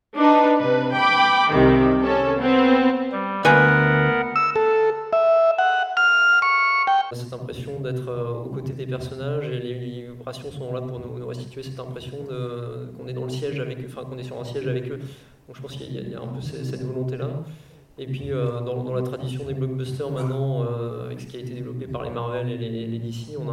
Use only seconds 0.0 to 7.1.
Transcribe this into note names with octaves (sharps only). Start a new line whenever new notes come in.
D4 D#4 B4
C3 B4
G5 B5 D6
C2 C3 D#3
C#4 A4
B3 C4
G3
D2 B3 A#4 B4 F#5 G#5
E6
A4
E5
F#5
F6
C#6
G5